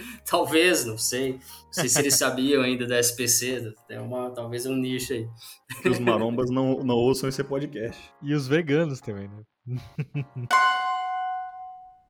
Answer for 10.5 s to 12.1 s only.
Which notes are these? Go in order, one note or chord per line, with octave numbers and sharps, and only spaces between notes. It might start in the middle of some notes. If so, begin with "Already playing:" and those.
F#5 C6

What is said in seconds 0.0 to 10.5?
talvez, não sei. Não sei se eles sabiam ainda da SPC, tem uma, talvez um nicho aí. Que os marombas não, não ouçam esse podcast. E os veganos também, né?